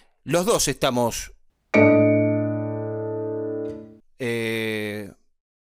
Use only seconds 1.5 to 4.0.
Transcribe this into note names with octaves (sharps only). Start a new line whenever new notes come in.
A2 D4 D#5 C#7 D7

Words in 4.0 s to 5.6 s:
eh,